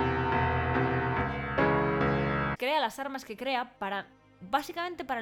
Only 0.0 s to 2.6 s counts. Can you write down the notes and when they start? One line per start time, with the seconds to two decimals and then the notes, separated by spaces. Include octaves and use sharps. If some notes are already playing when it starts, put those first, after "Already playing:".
Already playing: E1 E2 C3
0.32 E1
0.74 E2 C3
1.16 C#2
1.58 C#3 E3 G#3 C#4
2.01 C#2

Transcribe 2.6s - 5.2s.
crea las armas que crea para básicamente para